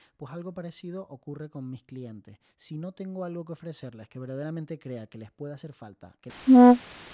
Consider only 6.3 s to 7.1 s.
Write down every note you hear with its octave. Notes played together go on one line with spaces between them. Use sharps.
C4
B3